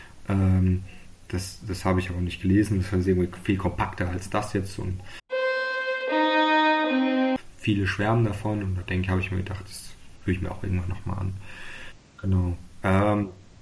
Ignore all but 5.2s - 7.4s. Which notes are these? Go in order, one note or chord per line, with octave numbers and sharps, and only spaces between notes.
C5
D#4
C4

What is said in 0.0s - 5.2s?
Ähm, das, das habe ich auch nicht gelesen. Das ist sehr viel kompakter als das jetzt und